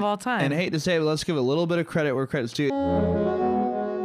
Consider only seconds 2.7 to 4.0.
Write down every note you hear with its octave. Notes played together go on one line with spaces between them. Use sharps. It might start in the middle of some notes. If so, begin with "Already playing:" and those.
Already playing: C#4
F2
G#3
G#3
F#4
B3
G#3
G#3
F#4